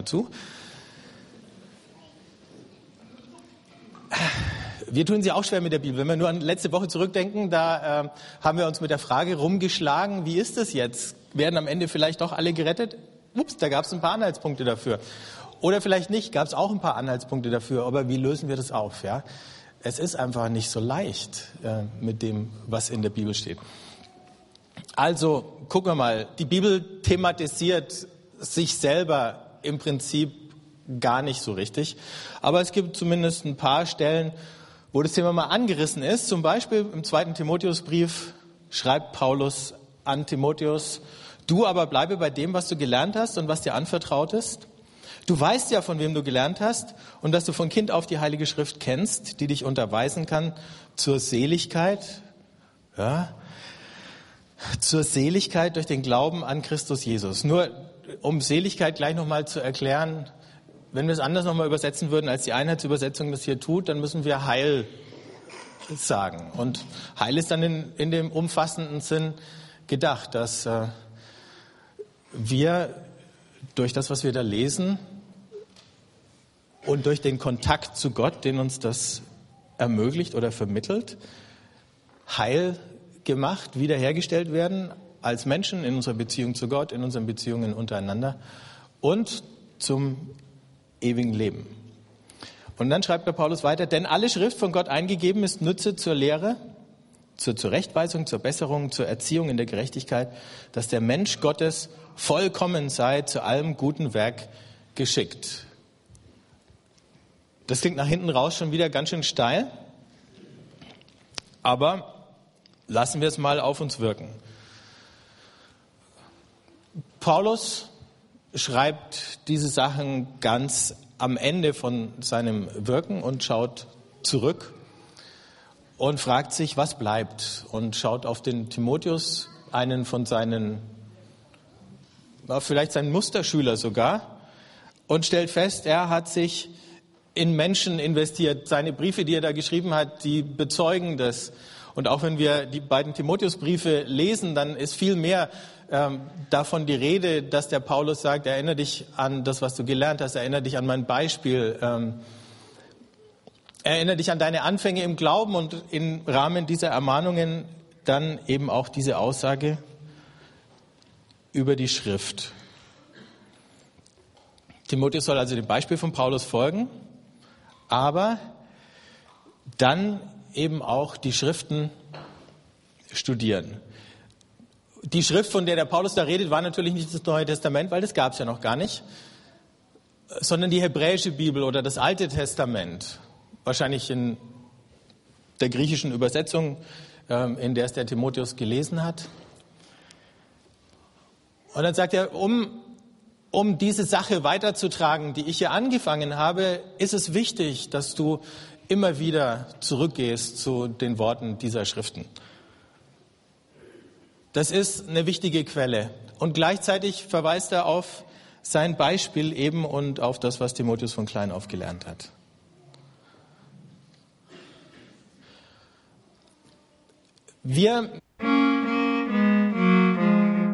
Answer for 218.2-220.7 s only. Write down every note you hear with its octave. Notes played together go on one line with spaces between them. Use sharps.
A#3 C#4
A#3 C#4
G#3 B3
F#3 A#3
F3 G#3